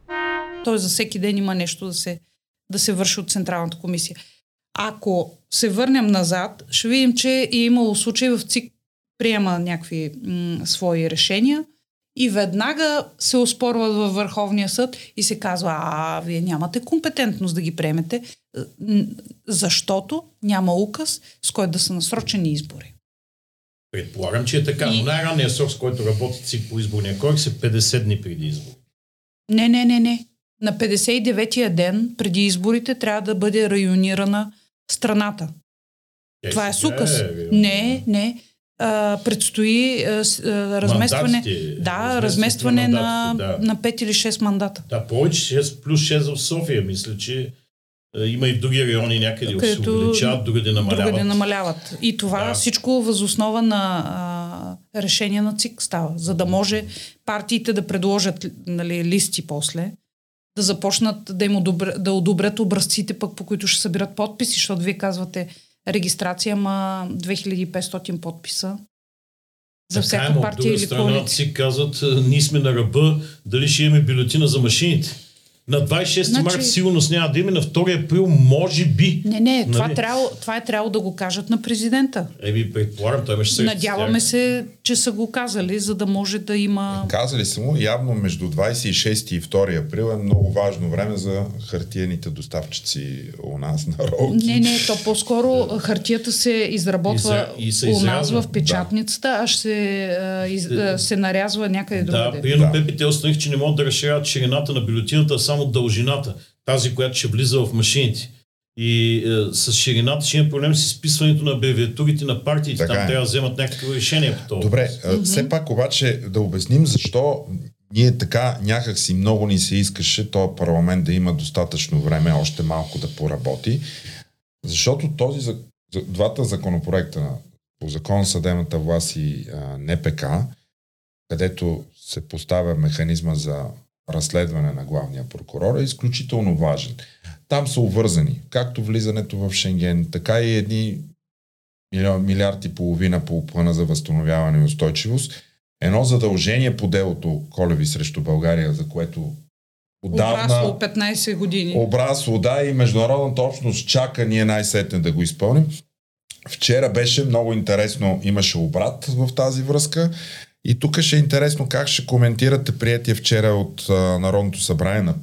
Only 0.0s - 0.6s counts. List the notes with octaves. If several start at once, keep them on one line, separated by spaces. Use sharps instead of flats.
D#4 F4
F4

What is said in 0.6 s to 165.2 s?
Т.е. за всеки ден има нещо да се, да се върши от Централната комисия. Ако се върнем назад, ще видим, че е имало случаи в ЦИК приема някакви м- свои решения и веднага се оспорват във Върховния съд и се казва, а вие нямате компетентност да ги приемете, защото няма указ, с който да са насрочени избори. Предполагам, че е така, и... но най-ранният срок, с който работи ЦИК по изборния кодекс е 50 дни преди избори. Не, не, не, не. На 59-я ден преди изборите трябва да бъде районирана страната. Е, Това е с указ. Е, не, не. А, предстои а, а, разместване, Мандатите, да, разместване на, да. на 5 или 6 мандата. Да, повече 6 плюс 6 в София. Мисля, че има и в други райони някъде Където, се увеличават, другаде намаляват. Другаде намаляват. И това да. всичко възоснова на а, решение на ЦИК става, за да може партиите да предложат нали, листи после да започнат да им одобрят, да одобрят образците, пък по които ще събират подписи, защото вие казвате регистрация, ма 2500 подписа. За всяка така, партия или страна си казват, ние сме на ръба, дали ще имаме бюлетина за машините. На 26 значи... март сигурност няма да има, на 2 април може би. Не, не, нали? това, трябва, това е трябвало да го кажат на президента. Еми, предполагам, той имаше Надяваме се, че са го казали, за да може да има... Казали са му, явно между 26 и 2 април е много важно време за хартиените доставчици у нас на Ролки. Не, не, то по-скоро хартията се изработва и се, и се у нас в печатницата, да. а ще се, из, се нарязва някъде другаде. Да, примерно да. Пепите установих, че не могат да разширяват ширината на бюлетината, само дължината, тази, която ще влиза в машините. И е, с ширината ще има проблем с изписването на абревиатурите на партиите. Така Там е. трябва да вземат някакво решение по това. Добре, mm-hmm. все пак обаче да обясним защо ние така някак си много ни се искаше този парламент да има достатъчно време още малко да поработи. Защото този, за, двата законопроекта по закон съдебната власт и а, НПК, където се поставя механизма за разследване на главния прокурор е изключително важен. Там са обвързани, както влизането в Шенген, така и едни милиард и половина по плана за възстановяване и устойчивост. Едно задължение по делото Колеви срещу България, за което отдавна... Обрасло 15 години. Обрасло, да, и международната общност чака ние най-сетне да го изпълним. Вчера беше много интересно, имаше обрат в тази връзка. И тук ще е интересно как ще коментирате приятия вчера от а, Народното събрание на